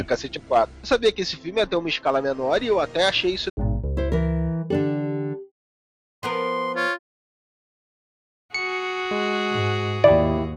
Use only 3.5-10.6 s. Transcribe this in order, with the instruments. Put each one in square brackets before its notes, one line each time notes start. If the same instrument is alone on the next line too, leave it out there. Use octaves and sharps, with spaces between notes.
[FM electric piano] A1 G#2 B2
C#2
[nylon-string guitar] E4 C5
E3 A#4
[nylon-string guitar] D3 D4 A4 [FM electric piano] G4
[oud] F3 B3 A#4 [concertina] C6
[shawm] F4 [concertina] C#5
[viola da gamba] F#4 G#4 [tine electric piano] C#7
[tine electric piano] G#3
[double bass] G#2
[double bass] D#2 [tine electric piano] E4 G4 [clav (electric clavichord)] D5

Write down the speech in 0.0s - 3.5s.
e cacete 4. Eu sabia que esse filme ia ter uma escala menor e eu até achei isso